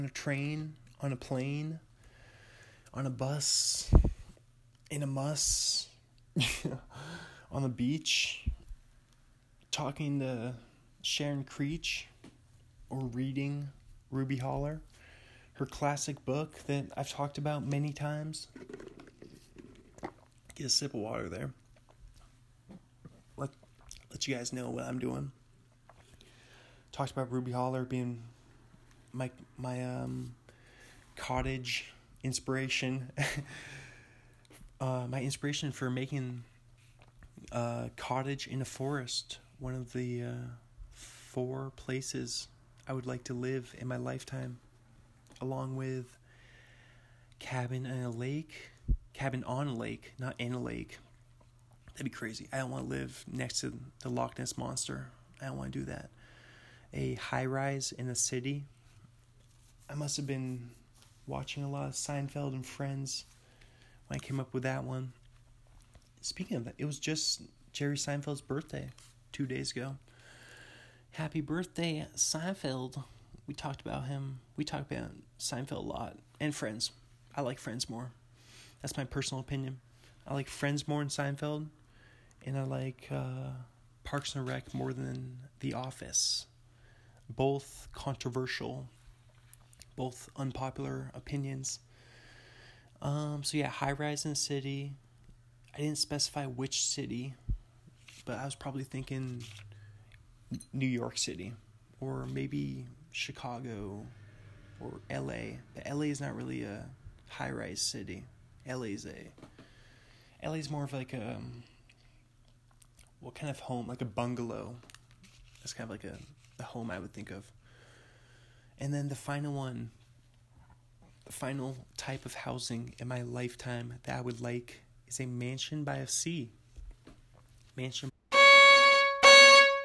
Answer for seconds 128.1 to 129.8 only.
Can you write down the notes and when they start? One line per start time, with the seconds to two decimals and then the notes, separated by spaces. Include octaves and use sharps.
128.34 C#5
129.24 C#5